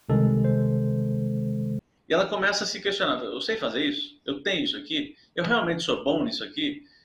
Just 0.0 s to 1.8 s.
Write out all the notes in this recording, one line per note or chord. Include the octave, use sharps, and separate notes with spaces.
C2 C3 D#3 G#3 A4
C5